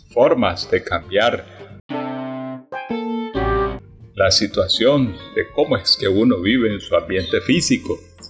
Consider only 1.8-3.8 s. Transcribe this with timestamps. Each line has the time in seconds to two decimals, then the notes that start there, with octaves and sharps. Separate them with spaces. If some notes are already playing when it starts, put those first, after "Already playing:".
1.90 C3 D4 A4
2.72 C5 G5 G#5
2.91 A#3 A4
3.35 A1 C3 G3 C#4 F#4 G4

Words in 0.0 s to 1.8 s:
formas de cambiar